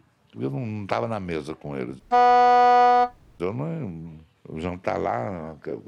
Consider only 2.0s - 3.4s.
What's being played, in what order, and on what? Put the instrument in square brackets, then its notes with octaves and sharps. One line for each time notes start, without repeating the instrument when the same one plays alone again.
[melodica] B3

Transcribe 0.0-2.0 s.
Eu não estava na mesa com eles.